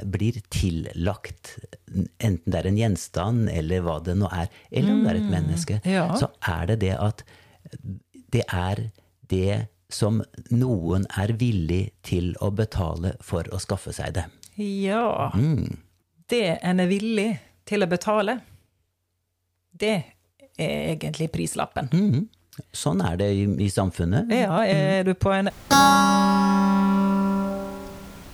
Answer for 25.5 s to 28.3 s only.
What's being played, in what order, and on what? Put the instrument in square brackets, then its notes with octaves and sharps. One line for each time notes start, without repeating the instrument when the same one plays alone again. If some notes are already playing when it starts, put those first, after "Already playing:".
[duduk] G3 [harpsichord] C#4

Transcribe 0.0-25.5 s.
blir tillagt, enten det er en gjenstand eller hva det nå er, eller om det er et menneske. ja. Så er det det at det er det som noen er villig til å betale for å skaffe seg det. Ja. Det en er villig til å betale, det er egentlig prislappen. Sånn er det i, i samfunnet. Ja, er du på en